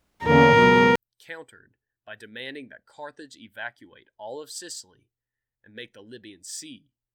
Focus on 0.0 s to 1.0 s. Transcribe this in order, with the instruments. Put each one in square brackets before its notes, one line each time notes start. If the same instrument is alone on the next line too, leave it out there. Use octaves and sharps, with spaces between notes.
[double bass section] E2 D3 A#3 C#4 [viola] A#4
[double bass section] C#2 B2 F#3 B3